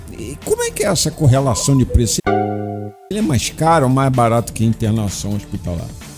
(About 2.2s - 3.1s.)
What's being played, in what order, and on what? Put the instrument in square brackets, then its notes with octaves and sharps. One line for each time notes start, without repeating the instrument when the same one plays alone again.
[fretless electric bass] G#2 [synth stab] G4 F5 F#5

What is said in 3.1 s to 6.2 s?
Ele é mais caro ou mais barato que a internação hospitalar?